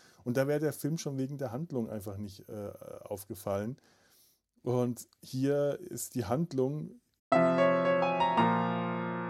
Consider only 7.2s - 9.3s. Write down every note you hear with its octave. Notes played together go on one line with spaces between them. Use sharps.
C3 F3 E5
C#5
C#5
G#5
A#5
A#2 F3 A#5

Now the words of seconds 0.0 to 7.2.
Und da wäre der Film schon wegen der Handlung einfach nicht äh, aufgefallen. Und hier ist die Handlung,